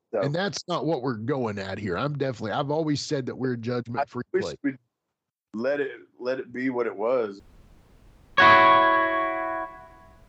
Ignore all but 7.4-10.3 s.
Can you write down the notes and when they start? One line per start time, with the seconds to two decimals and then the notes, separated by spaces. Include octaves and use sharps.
8.38 E4 F#4 C#5